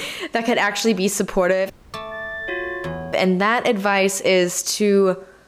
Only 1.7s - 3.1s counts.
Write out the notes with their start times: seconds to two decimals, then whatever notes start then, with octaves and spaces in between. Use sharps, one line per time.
1.94 A3 D6
2.11 A6
2.48 F4 F#4 C#5
2.84 E2 C#5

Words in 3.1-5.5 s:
And that advice is to